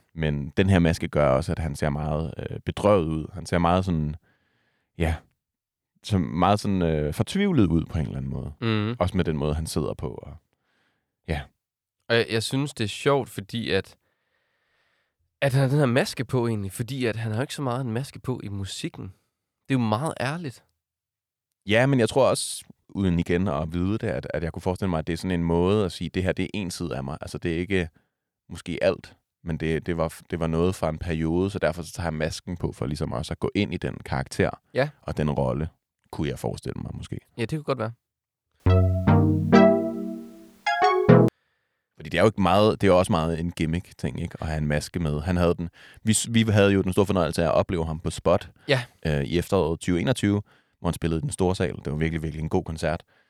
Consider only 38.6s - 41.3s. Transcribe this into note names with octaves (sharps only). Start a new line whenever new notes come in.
F#2 E5
G2 D#3 A#3
G3 A#3 E4 G4 E5
F5 G#5 G#6
F#4 G#4 C#6
B2 E3 G#3 A#3 C4